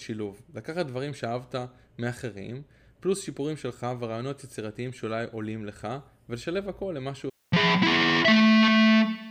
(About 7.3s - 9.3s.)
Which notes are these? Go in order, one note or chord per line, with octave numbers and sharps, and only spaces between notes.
F3 G#4
E4 G#4
A3 E5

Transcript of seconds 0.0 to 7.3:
שילוב, לקחת דברים שאהבת מאחרים, פלוס שיפורים שלך ורעיונות יצירתיים שאולי עולים לך, ולשלב הכל למשהו